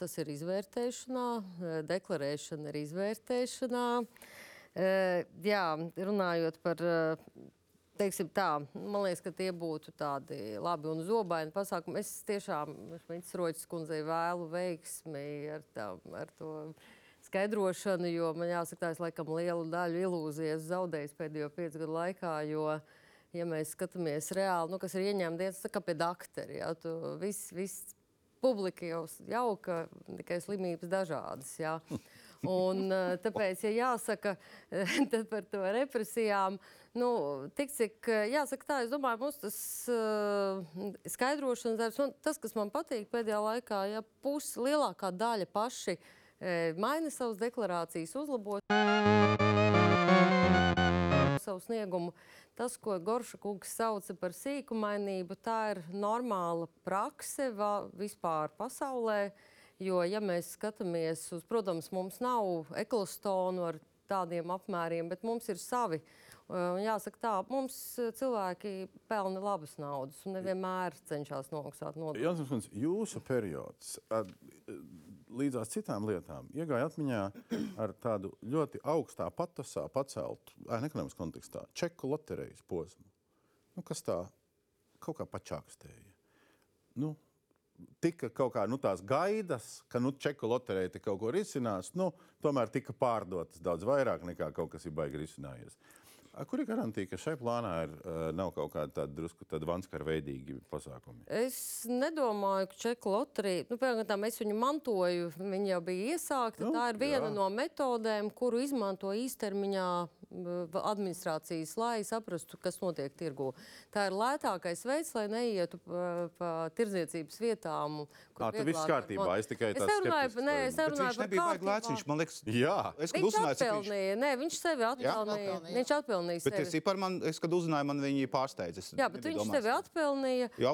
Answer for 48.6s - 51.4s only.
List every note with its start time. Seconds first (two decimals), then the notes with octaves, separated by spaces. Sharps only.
48.70 G#3 F#5
48.87 F5
49.05 G#2
49.22 D5
49.39 G#2 D5
49.57 D#5
49.74 F3 D5
49.91 D5
50.08 F#3 C#5
50.31 C5
50.43 F2
50.54 F#5
50.77 F2 F#5
51.11 C#3 D#5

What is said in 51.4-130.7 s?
savu sniegumu. Tas, ko Gorša kungs sauca par sīkumainību, tā ir normāla prakse vispār pasaulē. Jo, ja mēs skatāmies uz, protams, mums nav eklostonu ar tādiem apmēriem, bet mums ir savi. Jāsaka tā, mums cilvēki pelna labas naudas un nevienmēr cenšas nomaksāt nodokļus. Jānis, jūsu periods, līdzās citām lietām iegāja atmiņā ar tādu ļoti augstā patasā paceltu, ēnu ekonomikas kontekstā, čeku loterijas posmu. Nu, kas tā kaut kā pačākstēja. Nu, tika kaut kā nu, tās gaidas, ka nu, čeku loterija kaut ko risinās, nu, tomēr tika pārdotas daudz vairāk nekā kaut kas ir baigi risinājies. Kur ir garantija, ka šai plānā ir, nav kaut kāda tāda drusku vanskara veidīga pasākumi? Es nedomāju, ka čeku loterija, nu, piemēram, es viņu mantoju, viņa jau bija iesākta. Nu, tā ir viena jā. no metodēm, kuru izmanto īstermiņā administrācijas, lai saprastu, kas notiek tirgu. Tā ir lētākais veids, lai neietu pa, pa tirdzniecības vietām. Tā tas viss kārtībā. Es tikai tādu skeptisku. Nē, es nerunāju par kārtību. Viņš man liekas, jā. Es, viņš atpelnīja. Viņš... Nē, viņš sevi atpelnīja. Viņš atpelnīja sevi. Bet es, par man, es, kad uzzināju, man viņi pārsteidz. Es jā, bet viņš domās, sevi atpelnīja. Jo